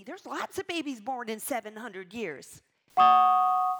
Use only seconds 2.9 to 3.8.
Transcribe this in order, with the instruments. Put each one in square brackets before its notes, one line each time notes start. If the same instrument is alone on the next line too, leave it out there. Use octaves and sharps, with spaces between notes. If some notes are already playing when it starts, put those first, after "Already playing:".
[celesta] F#5 C#6 D#6